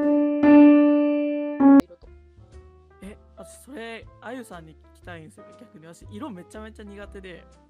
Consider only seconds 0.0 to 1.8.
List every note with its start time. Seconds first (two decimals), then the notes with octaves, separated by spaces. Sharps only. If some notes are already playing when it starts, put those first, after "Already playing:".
Already playing: D4
0.43 D4
1.60 C#4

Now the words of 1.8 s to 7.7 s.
色と。え私それあゆさんに聞きたいんですよね逆に私色めちゃめちゃ苦手で